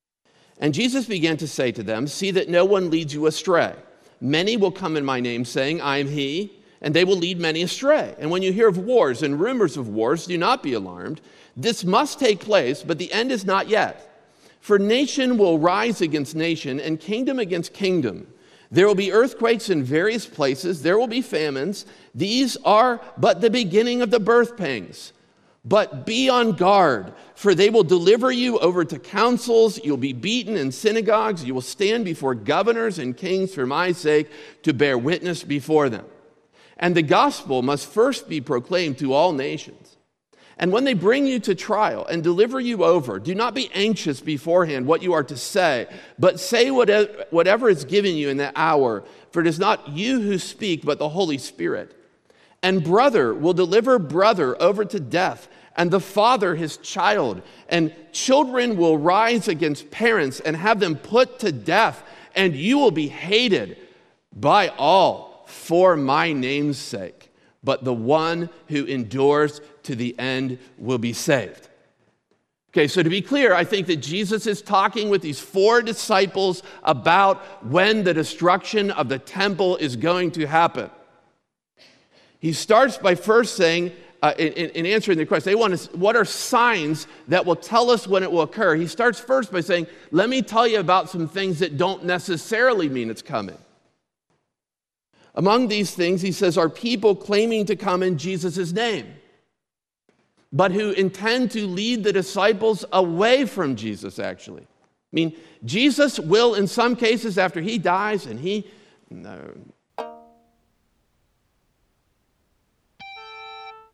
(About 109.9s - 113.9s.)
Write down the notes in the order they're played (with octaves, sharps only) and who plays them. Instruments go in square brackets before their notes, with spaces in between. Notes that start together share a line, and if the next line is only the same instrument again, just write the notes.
[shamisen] A#3 D#4
[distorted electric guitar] G5
[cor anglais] A4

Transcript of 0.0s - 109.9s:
And Jesus began to say to them, See that no one leads you astray. Many will come in my name, saying, I am he, and they will lead many astray. And when you hear of wars and rumors of wars, do not be alarmed. This must take place, but the end is not yet. For nation will rise against nation, and kingdom against kingdom. There will be earthquakes in various places, there will be famines. These are but the beginning of the birth pangs. But be on guard, for they will deliver you over to councils. You'll be beaten in synagogues. You will stand before governors and kings for my sake to bear witness before them. And the gospel must first be proclaimed to all nations. And when they bring you to trial and deliver you over, do not be anxious beforehand what you are to say, but say whatever is given you in that hour, for it is not you who speak, but the Holy Spirit. And brother will deliver brother over to death, and the father his child. And children will rise against parents and have them put to death, and you will be hated by all for my name's sake. But the one who endures to the end will be saved. Okay, so to be clear, I think that Jesus is talking with these four disciples about when the destruction of the temple is going to happen. He starts by first saying, uh, in, in, answering the question, they want to, what are signs that will tell us when it will occur? He starts first by saying, let me tell you about some things that don't necessarily mean it's coming. Among these things, he says, are people claiming to come in Jesus' name, but who intend to lead the disciples away from Jesus, actually. I mean, Jesus will, in some cases, after he dies and he uh,